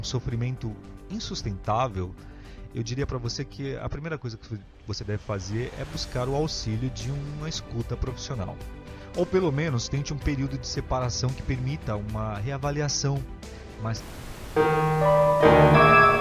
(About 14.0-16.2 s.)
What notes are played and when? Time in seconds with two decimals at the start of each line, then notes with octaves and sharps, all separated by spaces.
14.56 D#3
15.01 D5 B5
15.40 D2 D#3 D#5
15.74 A#1 E5 C#6 D6 E6 G#6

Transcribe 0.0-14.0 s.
sofrimento insustentável, eu diria para você que a primeira coisa que você deve fazer é buscar o auxílio de uma escuta profissional. Ou pelo menos tente um período de separação que permita uma reavaliação mais